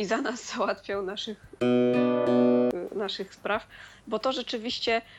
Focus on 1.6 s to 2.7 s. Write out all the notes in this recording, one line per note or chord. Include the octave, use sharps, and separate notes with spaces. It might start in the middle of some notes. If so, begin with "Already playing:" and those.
B2
B3 D4
B2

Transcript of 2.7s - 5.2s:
naszych spraw, bo to rzeczywiście